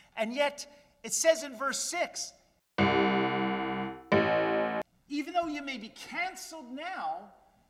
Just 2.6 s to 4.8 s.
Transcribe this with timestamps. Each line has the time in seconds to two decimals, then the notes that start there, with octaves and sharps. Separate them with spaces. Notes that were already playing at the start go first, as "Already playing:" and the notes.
2.78 C2
4.12 A1